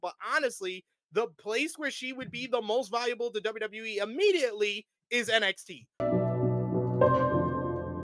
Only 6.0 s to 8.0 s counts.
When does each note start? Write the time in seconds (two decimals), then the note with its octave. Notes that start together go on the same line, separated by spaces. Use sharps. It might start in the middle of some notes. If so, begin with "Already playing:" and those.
Already playing: B1 D5 E5
6.12 B2 F#3
6.42 B1
6.72 B2 F#3
7.01 F1 C5 D5
7.31 F2 D3 F3
7.62 F1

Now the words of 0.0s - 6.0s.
But honestly, the place where she would be the most valuable to WWE immediately is NXT.